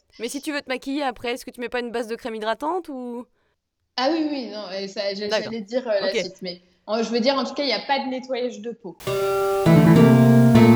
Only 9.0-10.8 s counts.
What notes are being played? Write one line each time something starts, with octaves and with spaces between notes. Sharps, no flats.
G3
E3 A3
D3
E3
C3 A#3
A#2 A3